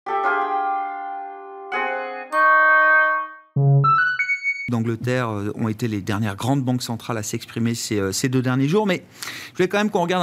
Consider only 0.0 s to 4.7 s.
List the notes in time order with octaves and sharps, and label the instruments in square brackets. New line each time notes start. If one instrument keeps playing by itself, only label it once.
[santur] G4 A4 E5
D4 F4 G4 G#4
G5
C4 G#4 F#5
[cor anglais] D#4 [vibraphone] C#6
[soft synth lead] C#3
E6
F#6
C#7